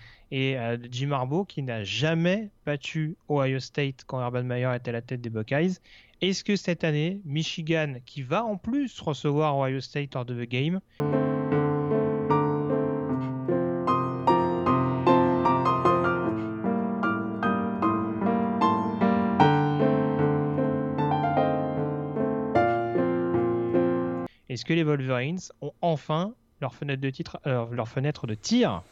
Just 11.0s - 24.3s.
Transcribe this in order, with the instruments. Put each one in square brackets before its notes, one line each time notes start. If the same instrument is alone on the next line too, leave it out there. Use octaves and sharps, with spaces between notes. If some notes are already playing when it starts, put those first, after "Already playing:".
Already playing: [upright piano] D3 A3 C4
A3 C4
D3
A3 C4
D3 A#5 D6
A3 C4
C3
F3 C4
C3 C6 D#6
F3 C4 A#5 D6
C3 C6 D#6
F3 C4 A5 C6
C3 A#5 D6
C6 D#6
F3 C4 C6 D#6
D6 F6
A2
G3 A#3
A2 D6 F6
G3 A#3 D#6 G6
A2 C6 D#6
G3 A#3
A2 A5 C6
G3 A#3
D3 G5 A#5
A3 C4
D3
A3 C4
D3 A5
G5
F5
A3 C4 D#5 G5
D3
A3 C4
A#2 D5 F5
F3 C4
A#2
F3 C4